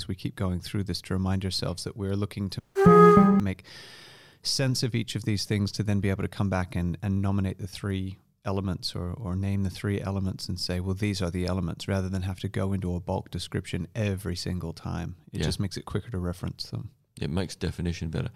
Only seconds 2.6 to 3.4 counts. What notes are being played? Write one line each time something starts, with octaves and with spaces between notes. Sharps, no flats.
G4
F3 G#4
G3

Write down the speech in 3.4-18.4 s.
make sense of each of these things to then be able to come back and, and nominate the three elements or, or name the three elements and say, well, these are the elements rather than have to go into a bulk description every single time. It Yeah. just makes it quicker to reference them. It makes definition better.